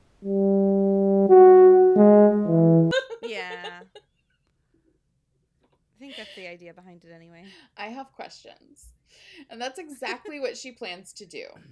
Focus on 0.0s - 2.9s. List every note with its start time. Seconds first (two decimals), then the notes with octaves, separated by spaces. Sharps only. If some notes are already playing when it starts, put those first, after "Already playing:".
0.25 G3
1.29 F#4
1.96 G#3
2.47 E3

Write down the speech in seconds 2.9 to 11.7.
Yeah. I think that's the idea behind it anyway. I have questions. And that's exactly what she plans to do.